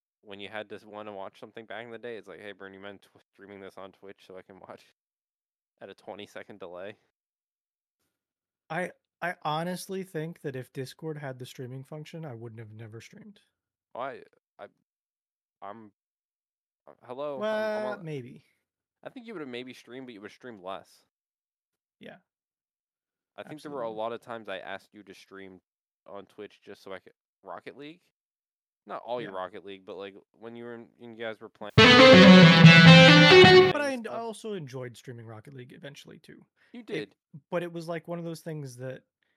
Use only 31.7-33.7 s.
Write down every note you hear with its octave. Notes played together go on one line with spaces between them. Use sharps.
A3
B3
C4
F#3
G3
F#3
E3
E3
C4
D4
F#4
F#4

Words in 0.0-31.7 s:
when you had to want to watch something back in the day, it's like, hey, Bernie, man, tw- streaming this on Twitch so I can watch at a twenty second delay. I I honestly think that if Discord had the streaming function, I wouldn't have never streamed. I I I'm uh, hello. I'm- I'm well, on- maybe. I think you would have maybe streamed, but you would have streamed less. Yeah. I think there were a lot of times I asked you to stream on Twitch just so I could Rocket League. Not all your Rocket League, but like when you were in, when you guys were playing.